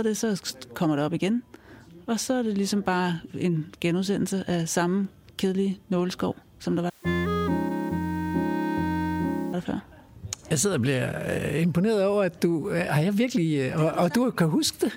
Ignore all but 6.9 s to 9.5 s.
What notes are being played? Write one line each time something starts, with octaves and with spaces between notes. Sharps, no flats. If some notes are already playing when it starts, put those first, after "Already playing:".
F2 F4
G#4
F3 G#3 C#4 D#4
D#4
F2 D#4
F3 G#3 C#4
F2
F3 G#3 C#4